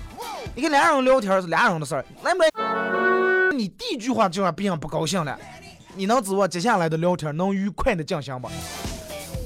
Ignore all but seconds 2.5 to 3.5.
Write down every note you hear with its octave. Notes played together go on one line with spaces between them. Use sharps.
F#2 C#3 F#3 A3 A4
F#4
A#2 F3 A#3 F#4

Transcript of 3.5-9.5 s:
你第一句话就让别人不高兴了，你能指望接下来的聊天能愉快的进行吧？